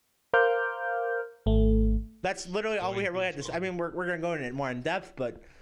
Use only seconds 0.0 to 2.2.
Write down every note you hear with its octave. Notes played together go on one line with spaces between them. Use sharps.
A#4 C5 F5 D6 F6 G6
G#1 A3